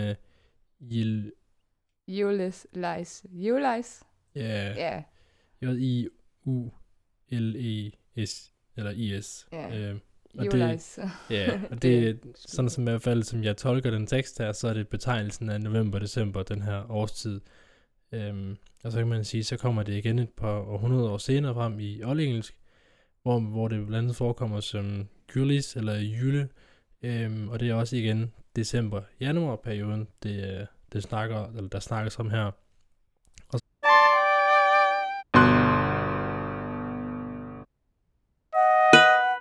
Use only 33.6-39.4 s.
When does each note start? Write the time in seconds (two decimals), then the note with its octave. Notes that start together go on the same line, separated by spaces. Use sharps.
33.84 D5 A5 C6
34.18 G5
35.34 G1 B2 C6 F#6
38.55 D#5 F#5
38.93 B4